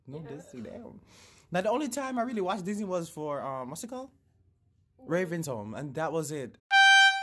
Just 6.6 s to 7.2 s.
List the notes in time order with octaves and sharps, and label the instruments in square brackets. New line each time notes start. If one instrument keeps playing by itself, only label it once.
[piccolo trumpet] G5